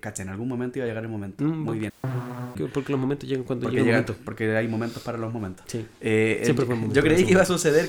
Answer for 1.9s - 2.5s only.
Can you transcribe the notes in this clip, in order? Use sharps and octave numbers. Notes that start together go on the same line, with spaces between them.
C3
B2